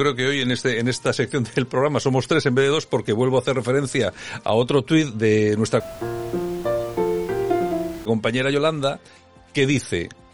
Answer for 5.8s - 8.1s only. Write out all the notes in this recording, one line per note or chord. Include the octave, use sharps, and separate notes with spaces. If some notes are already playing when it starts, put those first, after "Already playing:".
Already playing: E5
A#2
F3
A#2 D5
F3 A4
A#2 G4
F4
F3
E4